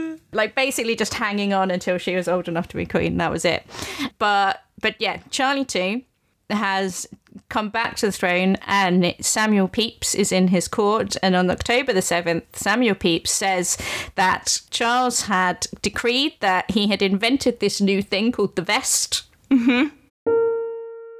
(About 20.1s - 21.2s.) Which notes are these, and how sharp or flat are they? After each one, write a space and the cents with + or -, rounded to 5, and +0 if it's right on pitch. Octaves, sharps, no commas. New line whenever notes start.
A#4 -30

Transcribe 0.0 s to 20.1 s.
Like basically just hanging on until she was old enough to be queen. That was it. But but yeah, Charlie II has come back to the throne and Samuel Pepys is in his court and on October the 7th Samuel Pepys says that Charles had decreed that he had invented this new thing called the vest mm-hmm.